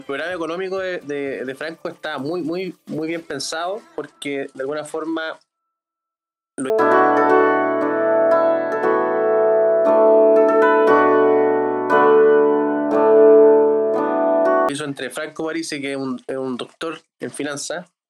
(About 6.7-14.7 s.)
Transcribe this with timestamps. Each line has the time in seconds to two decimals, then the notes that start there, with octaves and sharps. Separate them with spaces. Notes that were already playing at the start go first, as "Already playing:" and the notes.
Already playing: A3
6.78 B2 B3 D4 E4
6.91 F#4
7.17 A4
7.30 F#4
7.81 E3 D4
8.31 E4
8.72 A4
8.83 A2 E3 B3 F#4
9.85 E3 A3 D4
10.36 A4
10.48 A4
10.62 B4
10.87 B2 A3 D4 F#4
11.90 D3 A3 D4 B4
12.91 A2 A3 D4
13.94 E3 B3 D4
14.45 F#4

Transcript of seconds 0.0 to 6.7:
programa económico de, de- Franco está muy, muy, muy bien pensado porque de alguna forma lo